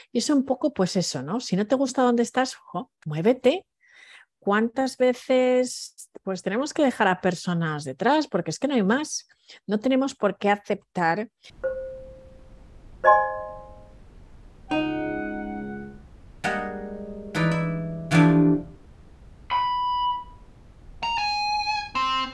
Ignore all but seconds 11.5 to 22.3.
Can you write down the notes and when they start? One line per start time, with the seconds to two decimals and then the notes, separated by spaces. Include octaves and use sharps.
11.64 C5
13.04 C5 D5 D#5 G#5 C6
14.71 C#2 D#4 F#5
16.44 G3 G#3 A#3 D#5 F#5
17.35 E3 D#4 B4 D5
17.51 E4
18.11 C3 E3 F3 G3 A3 D4
19.51 B5
21.03 A#5
21.18 G#5
21.95 C4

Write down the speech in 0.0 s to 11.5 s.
Y es un poco, pues eso, ¿no? Si no te gusta dónde estás, muévete ¿cuántas veces pues tenemos que dejar a personas detrás? Porque es que no hay más. No tenemos por qué aceptar